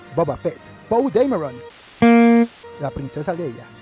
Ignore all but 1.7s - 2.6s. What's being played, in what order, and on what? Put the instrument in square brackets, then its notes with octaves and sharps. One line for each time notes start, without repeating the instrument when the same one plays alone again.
[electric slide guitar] A#3